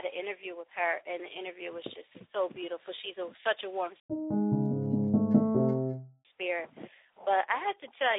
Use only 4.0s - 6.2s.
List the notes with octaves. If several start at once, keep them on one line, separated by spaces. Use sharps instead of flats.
D#4
G#3
C#3
G#2
G#2
A3
A3
C3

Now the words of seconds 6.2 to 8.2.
spirit. But I have to tell